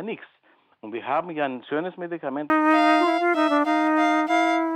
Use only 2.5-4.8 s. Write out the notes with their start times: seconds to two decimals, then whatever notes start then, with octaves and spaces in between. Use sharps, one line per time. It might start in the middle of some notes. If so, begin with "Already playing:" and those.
Already playing: D#4
2.73 F5
2.99 F4
3.04 E4
3.19 F4
3.35 D#4 E5
3.50 D4
3.66 D#4 F5
3.97 F5
4.28 E4 F5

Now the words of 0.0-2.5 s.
nichts. Und wir haben ja ein schönes Medikament,